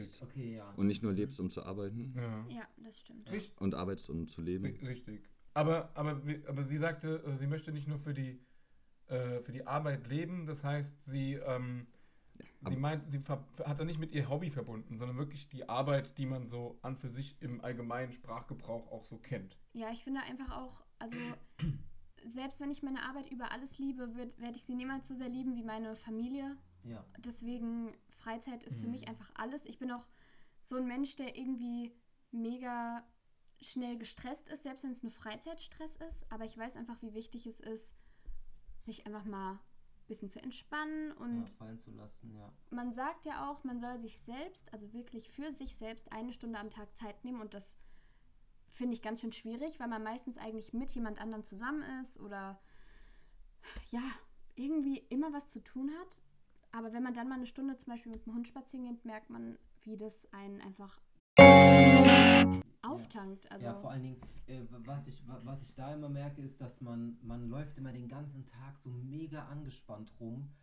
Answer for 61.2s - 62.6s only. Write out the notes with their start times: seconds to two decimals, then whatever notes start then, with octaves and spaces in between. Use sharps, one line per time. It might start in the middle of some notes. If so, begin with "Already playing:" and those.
61.39 F#2 C#3 C4 C#5 F5 G#5 C#7
62.07 A#3 C#4 F#5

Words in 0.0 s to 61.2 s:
Richtig. Okay, ja. und nicht nur lebst, um zu arbeiten Ja. Ja, das stimmt. Richtig. und arbeitest, um zu leben. Ri- Richtig. Aber, aber, wie- aber sie sagte, also sie möchte nicht nur für die, äh, für die Arbeit leben, das heißt, sie, ähm, sie meint, sie hat da nicht mit ihr Hobby verbunden, sondern wirklich die Arbeit, die man so an für sich im allgemeinen Sprachgebrauch auch so kennt. Ja, ich finde einfach auch, also selbst wenn ich meine Arbeit über alles liebe, werde ich sie niemals so sehr lieben wie meine Familie. Ja. Deswegen, Freizeit ist für Mhm. mich einfach alles. Ich bin auch so ein Mensch, der irgendwie mega schnell gestresst ist, selbst wenn es nur Freizeitstress ist. Aber ich weiß einfach, wie wichtig es ist, sich einfach mal ein bisschen zu entspannen. ja, Und fallen zu lassen, ja. man sagt ja auch, man soll sich selbst, also wirklich für sich selbst, eine Stunde am Tag Zeit nehmen. Und das finde ich ganz schön schwierig, weil man meistens eigentlich mit jemand anderem zusammen ist oder ja, irgendwie immer was zu tun hat. Aber wenn man dann mal eine Stunde zum Beispiel mit dem Hund spazieren geht, merkt man, wie das einen einfach